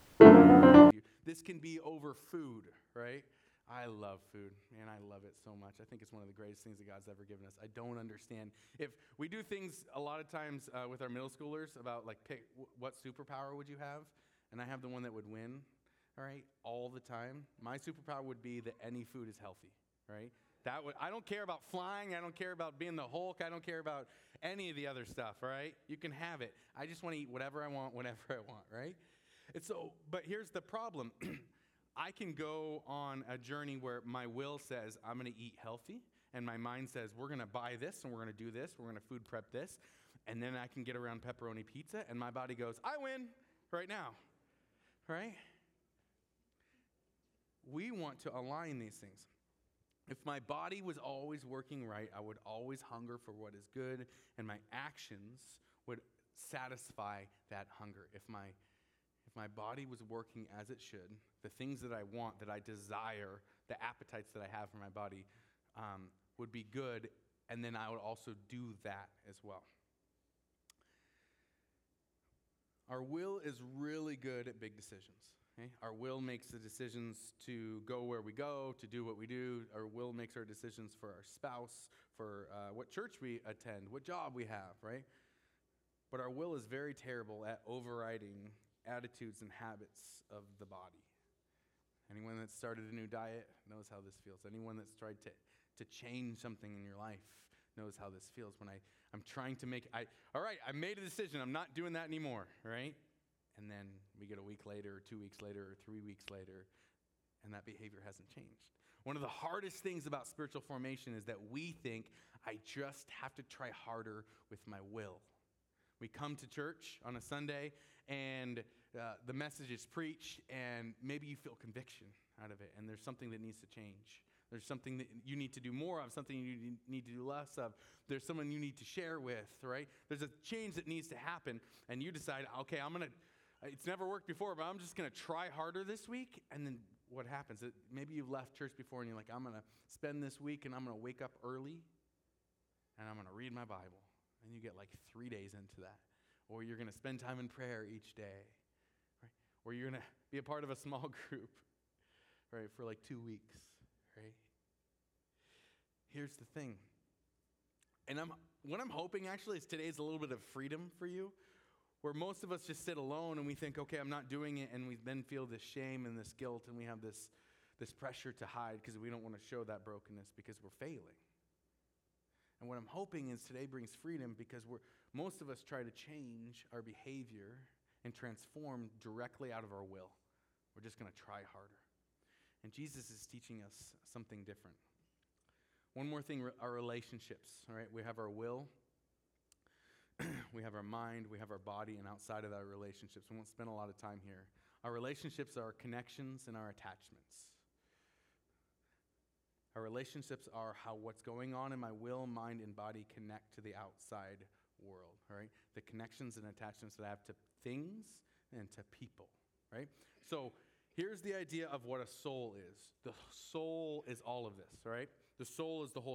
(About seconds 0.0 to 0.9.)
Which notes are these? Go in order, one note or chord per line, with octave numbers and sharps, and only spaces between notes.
F#2 D3 F3 A3
A#3
B3
C4
D4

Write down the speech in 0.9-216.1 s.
you. This can be over food, right? I love food, man. I love it so much. I think it's one of the greatest things that God's ever given us. I don't understand. If we do things a lot of times uh, with our middle schoolers about like pick w- what superpower would you have, and I have the one that would win, all right, all the time. My superpower would be that any food is healthy, right? That would, I don't care about flying. I don't care about being the Hulk. I don't care about any of the other stuff, right? You can have it. I just want to eat whatever I want, whenever I want, right? And so, but here's the problem. I can go on a journey where my will says, I'm going to eat healthy, and my mind says, we're going to buy this and we're going to do this, we're going to food prep this, and then I can get around pepperoni pizza, and my body goes, I win right now, right? We want to align these things. If my body was always working right, I would always hunger for what is good, and my actions would satisfy that hunger. If my if my body was working as it should, the things that I want, that I desire, the appetites that I have for my body um, would be good, and then I would also do that as well. Our will is really good at big decisions. Okay? Our will makes the decisions to go where we go, to do what we do. Our will makes our decisions for our spouse, for uh, what church we attend, what job we have, right? But our will is very terrible at overriding attitudes and habits of the body. Anyone that's started a new diet knows how this feels. Anyone that's tried to, to change something in your life knows how this feels. When I, I'm trying to make, I, all right, I made a decision. I'm not doing that anymore, right? And then we get a week later, or two weeks later, or three weeks later, and that behavior hasn't changed. One of the hardest things about spiritual formation is that we think I just have to try harder with my will. We come to church on a Sunday and uh, the message is preached, and maybe you feel conviction out of it, and there's something that needs to change. There's something that you need to do more of, something you need to do less of. There's someone you need to share with, right? There's a change that needs to happen, and you decide, okay, I'm going to, it's never worked before, but I'm just going to try harder this week. And then what happens? Maybe you've left church before, and you're like, I'm going to spend this week, and I'm going to wake up early, and I'm going to read my Bible. And you get like three days into that or you're going to spend time in prayer each day, right? Or you're going to be a part of a small group, right, for like two weeks, right? Here's the thing. And I'm, what I'm hoping actually is today's a little bit of freedom for you, where most of us just sit alone and we think, okay, I'm not doing it, and we then feel this shame and this guilt, and we have this, this pressure to hide because we don't want to show that brokenness because we're failing. And what I'm hoping is today brings freedom because we're, most of us try to change our behavior and transform directly out of our will. We're just going to try harder. And Jesus is teaching us something different. One more thing our relationships, all right? We have our will, we have our mind, we have our body, and outside of that, relationships. We won't spend a lot of time here. Our relationships are our connections and our attachments. Our relationships are how what's going on in my will, mind, and body connect to the outside world, right? The connections and attachments that I have to things and to people, right? So here's the idea of what a soul is. The soul is all of this, right? The soul is the whole